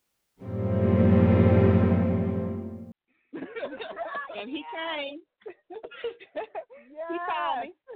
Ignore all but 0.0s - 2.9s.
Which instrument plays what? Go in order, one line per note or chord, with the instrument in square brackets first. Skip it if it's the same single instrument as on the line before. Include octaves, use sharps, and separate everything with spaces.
[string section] F#2 A2 F3 G3 A#3 C4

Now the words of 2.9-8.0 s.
and he came. Yes. He called me.